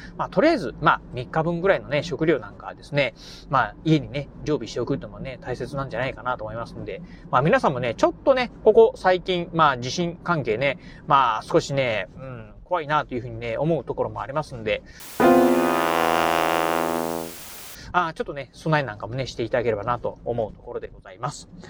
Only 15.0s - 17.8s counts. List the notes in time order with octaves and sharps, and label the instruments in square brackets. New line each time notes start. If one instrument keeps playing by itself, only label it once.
[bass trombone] E2 [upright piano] B3 C4 F4